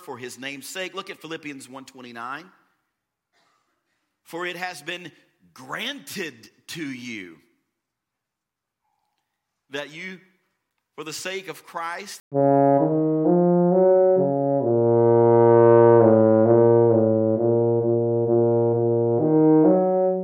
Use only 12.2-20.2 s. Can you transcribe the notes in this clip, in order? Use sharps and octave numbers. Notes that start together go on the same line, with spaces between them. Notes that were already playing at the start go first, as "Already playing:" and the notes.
C#3
D#3
F3
F#3
C#3
A#2
A2
A#2
A2
A#2
A#2
A#2
A#2
D#3
F#3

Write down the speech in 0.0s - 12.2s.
for his name's sake. Look at Philippians 129. For it has been granted to you that you, for the sake of Christ,